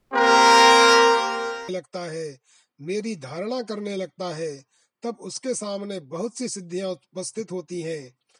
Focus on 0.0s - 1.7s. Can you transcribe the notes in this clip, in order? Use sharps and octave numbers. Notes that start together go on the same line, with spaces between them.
A#3 C4 G4 A#4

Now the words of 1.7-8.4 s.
लगता है, मेरी धारणा करने लगता है, तब उसके सामने बहुत सी सिद्धियाँ उपस्थित होती हैं।